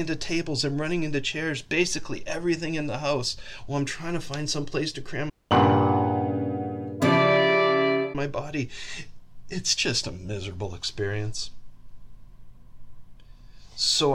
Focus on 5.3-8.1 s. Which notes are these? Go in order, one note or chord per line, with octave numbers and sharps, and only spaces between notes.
G2 A#2 C#3 F#5 F#7
C#3 F3 G3 E4 B4 D5